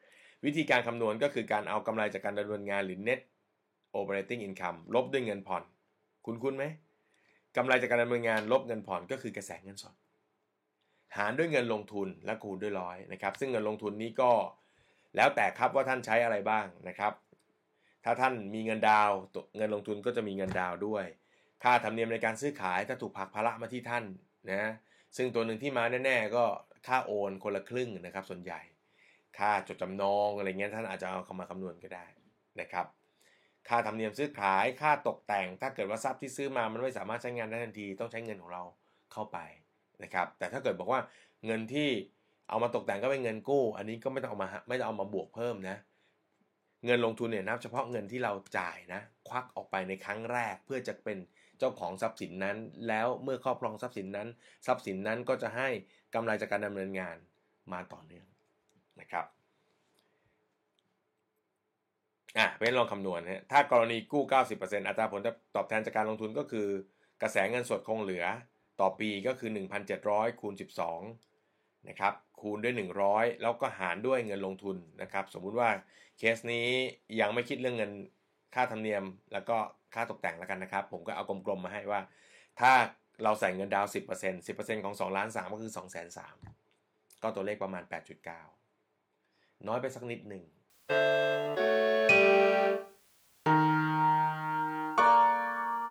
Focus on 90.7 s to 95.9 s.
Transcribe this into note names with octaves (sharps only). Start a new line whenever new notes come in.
D3 C5 E5
A3 F#4 C#5
G3 G4 D#7
D#3 A#4
A#3 D5 C#6 D6 F#6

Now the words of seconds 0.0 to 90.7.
วิธีการคำนวณก็คือการเอากำไรจากการดำเนินงานหรือ net operating income ลบด้วยเงินผ่อน คุณคุณไหมกำไรจากการดำเนินงานลบเงินผ่อนก็คือกระแสเงินสดหารด้วยเงินลงทุนและคูณด้วยร้อยนะครับซึ่งเงินลงทุนนี้ก็แล้วแต่ครับว่าท่านใช้อะไรบ้างนะครับถ้าท่านมีเงินดาวเงินลงทุนก็จะมีเงินดาวด้วยค่าธรรมเนียมในการซื้อขายถ้าถูกผักภาระมาที่ท่านนะซึ่งตัวหนึ่งที่มาแน่ๆก็ค่าโอนคนละครึ่งนะครับส่วนใหญ่ค่าจดจำนองอะไรเงี้ยท่านอาจจะเอาเข้ามาคำนวณก็ได้นะครับค่าธรรมเนียมซื้อขายค่าตกแต่ง ถ้าเกิดว่าทรัพย์ที่ซื้อมามันไม่สามารถใช้งานได้ทันทีต้องใช้เงินของเราเข้าไปนะครับแต่ถ้าเกิดบอกว่าเงินที่เอามาตกแต่งก็เป็นเงินกู้ อันนี้ก็ไม่ต้องเอามาไม่ต้องเอามาบวกเพิ่มนะเงินลงทุนเนี่ยนับเฉพาะเงินที่เราจ่ายนะ ควักออกไปในครั้งแรกเพื่อจะเป็นเจ้าของทรัพย์สินนั้นแล้วเมื่อครอบครองทรัพย์สินนั้นทรัพย์สินนั้นก็จะให้กำไรจากการดำเนินงานมาต่อเนื่องนะครับอะเป็นลองคำนวณนะถ้ากรณีกู้ 90%อัตราผล ตอบแทนจากการลงทุนก็คือกระแสเงินสดคงเหลือต่อปีก็คือ 1,700คูณ12 นะครับคูณด้วย 100 แล้วก็หารด้วยเงินลงทุนนะครับสมมุติว่า เคสนี้ยังไม่คิดเรื่องเงินค่าธรรมเนียม แล้วก็ค่าตกแต่งแล้วกันนะครับ ผมก็เอากลมๆมาให้ว่าถ้า เราใส่เงินดาว 10% 10%ของ 2 ล้าน 3 ก็คือ 2 3 0 0 0ก็ตัวเลขประมาณ 8.9 น้อยไปสักนิดหนึ่ง